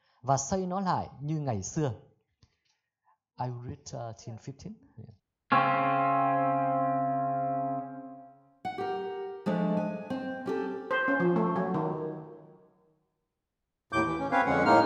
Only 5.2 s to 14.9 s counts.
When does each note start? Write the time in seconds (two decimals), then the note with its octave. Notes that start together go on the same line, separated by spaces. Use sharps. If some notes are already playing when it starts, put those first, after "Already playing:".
5.52 C#3 C4 C#4
8.65 F#5
8.78 G4 A#4
9.46 F3 G#3 A3 D4
9.77 G#5
10.10 C4
10.46 C#4 G4 A4
10.91 C5
11.08 C#4
11.20 F3
11.36 A3
11.56 F#3
11.74 D#3
13.93 D#2 A2 D6 G6
14.07 E3
14.19 C#4
14.31 C4 C#4 B4 C#5 F5
14.46 F2 D3 G#3 C#4 F#5
14.65 A2 G#3 A#3 D#4 F6